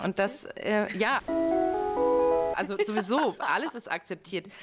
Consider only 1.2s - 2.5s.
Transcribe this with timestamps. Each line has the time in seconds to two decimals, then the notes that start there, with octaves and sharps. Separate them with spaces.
1.28 C#4 E4 G#4 E5
1.51 F#4 F#5
1.74 G#4 G#5
1.96 C#4 E4 G#4 B4 B5
2.19 G#4 G#5
2.31 E5